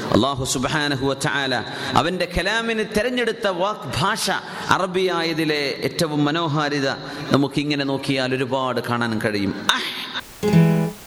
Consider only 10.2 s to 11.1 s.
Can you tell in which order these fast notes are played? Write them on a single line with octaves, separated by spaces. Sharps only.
G#3 G3 E3